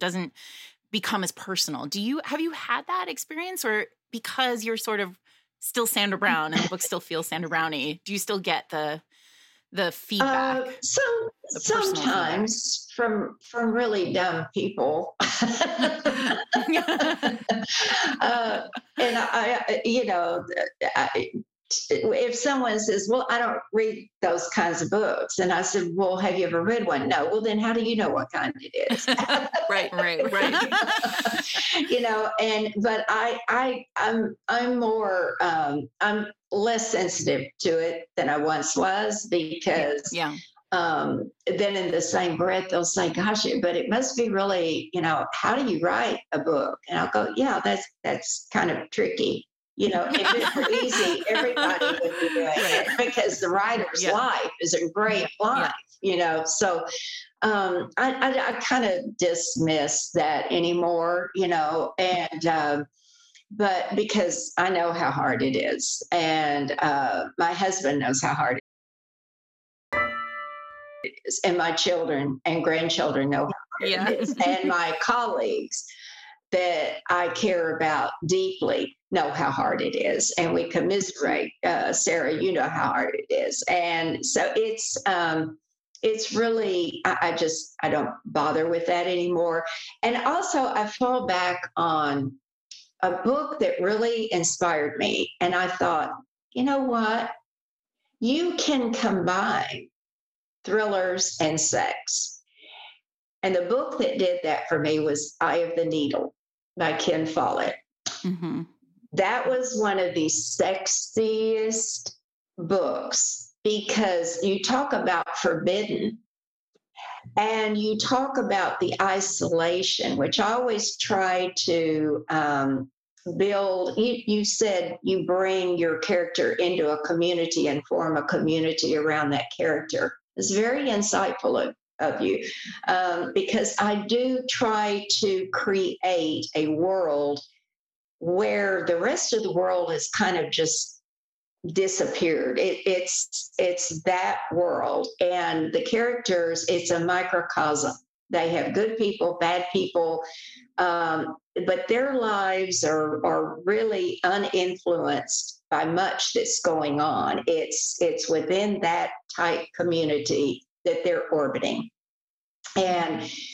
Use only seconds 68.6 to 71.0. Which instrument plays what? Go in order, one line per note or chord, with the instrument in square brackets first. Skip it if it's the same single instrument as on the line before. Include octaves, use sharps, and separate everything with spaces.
[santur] D5 [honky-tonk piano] E6 B6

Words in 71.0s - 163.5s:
it is, and my children and grandchildren know how hard yeah. it is, and my colleagues that I care about deeply know how hard it is, and we commiserate. Uh, Sarah, you know how hard it is, and so it's. Um, it's really I, I just i don't bother with that anymore and also i fall back on a book that really inspired me. And I thought, you know what? You can combine thrillers and sex. And the book that did that for me was Eye of the Needle by Ken Follett. Mm-hmm. That was one of the sexiest books because you talk about forbidden and you talk about the isolation, which I always try to um, build you, you said you bring your character into a community and form a community around that character it's very insightful of, you. Um, because i do try to create a world where the rest of the world is kind of just disappeared. It, it's it's that world. And the characters it's a microcosm. They have good people bad people um, but their lives are, are really uninfluenced by much that's going on. It's it's within that tight community that they're orbiting. And